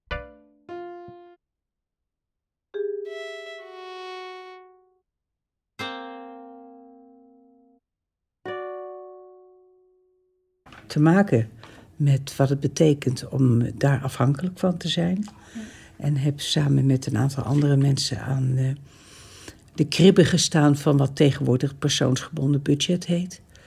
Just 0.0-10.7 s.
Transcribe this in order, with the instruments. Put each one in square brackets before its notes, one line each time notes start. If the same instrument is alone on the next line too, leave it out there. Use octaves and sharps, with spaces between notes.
[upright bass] A3 D4 [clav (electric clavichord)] B4 D5 F5
[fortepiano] F4
[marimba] G4 G#4
[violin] E5
F#4
[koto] A#3 C4 C5
[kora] F#4 D5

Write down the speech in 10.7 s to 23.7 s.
te maken met wat het betekent om daar afhankelijk van te zijn. En heb samen met een aantal andere mensen aan uh, de kribben gestaan van wat tegenwoordig persoonsgebonden budget heet.